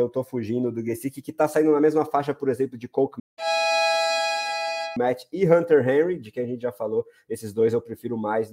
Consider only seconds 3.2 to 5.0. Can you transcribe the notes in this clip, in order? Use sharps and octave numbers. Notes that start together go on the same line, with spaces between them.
E5 G#5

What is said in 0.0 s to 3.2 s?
eu tô fugindo do Gesick, que tá saindo na mesma faixa, por exemplo, de Coke